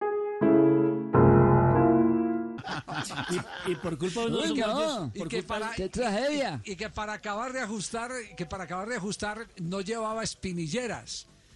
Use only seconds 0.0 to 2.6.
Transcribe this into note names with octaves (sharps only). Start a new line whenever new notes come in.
G#4
C#3 A3 E4
F#1 C2 F3 G#3
A#3 E4 F4